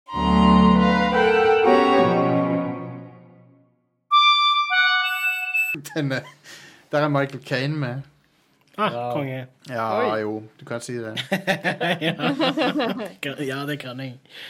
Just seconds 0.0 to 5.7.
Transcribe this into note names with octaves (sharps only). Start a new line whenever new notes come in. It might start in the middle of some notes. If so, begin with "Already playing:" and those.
D2 F#3 B3 D4 A#5 C6
B4 F5 A#5
A4 A#4 F#5 G5 E6
B3 C#4 F#4 G4 C#5 A#5
B2 F3 C#4
D6
F#5
E7
E7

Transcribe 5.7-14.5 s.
den er Der er Michael Caine med. Ah, Ja. konge. Ja, Oi. jo, du kan si det. Ja, det kan jeg.